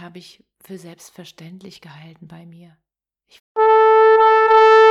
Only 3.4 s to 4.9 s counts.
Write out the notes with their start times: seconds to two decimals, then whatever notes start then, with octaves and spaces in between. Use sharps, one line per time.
3.58 A4
4.18 A4
4.48 A4